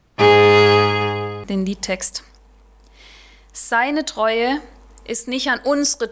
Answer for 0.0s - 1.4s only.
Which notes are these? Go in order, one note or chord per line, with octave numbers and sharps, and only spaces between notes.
G#2 G#4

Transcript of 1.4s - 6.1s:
den Liedtext. Seine Treue ist nicht an unsere